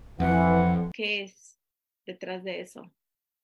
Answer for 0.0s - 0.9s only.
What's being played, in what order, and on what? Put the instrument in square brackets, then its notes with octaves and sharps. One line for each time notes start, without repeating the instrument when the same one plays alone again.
[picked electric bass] F2 [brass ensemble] E3 [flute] F#5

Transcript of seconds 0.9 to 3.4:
¿Qué es detrás de eso?